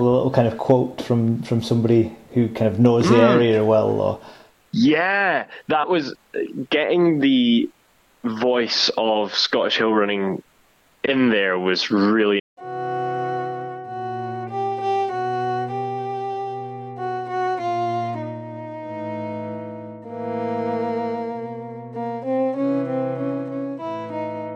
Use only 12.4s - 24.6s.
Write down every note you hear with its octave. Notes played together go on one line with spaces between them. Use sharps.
C3 E3 F#4
A#2 F#4
G4
G4
B2 F#4
G4
B2
F#4
F#4
A#2 F4
D#4
A2 E3
A2 E3 A#3
B2
A#3
C4
C3 E3 C#4
C4
C#4
C#4
A2 E3 E4
D#4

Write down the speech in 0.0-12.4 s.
A little kind of quote from from somebody who kind of knows the mm. area well, or yeah, that was getting the voice of Scottish hill running in there was really